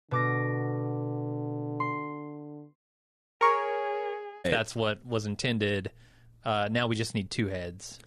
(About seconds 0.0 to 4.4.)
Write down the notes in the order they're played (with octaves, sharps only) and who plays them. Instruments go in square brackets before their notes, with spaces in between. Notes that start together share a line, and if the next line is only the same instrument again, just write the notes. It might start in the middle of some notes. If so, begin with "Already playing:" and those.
[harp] B2 D6 A#6 [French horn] D3
[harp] C6
[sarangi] G#4 [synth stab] A#4 C#5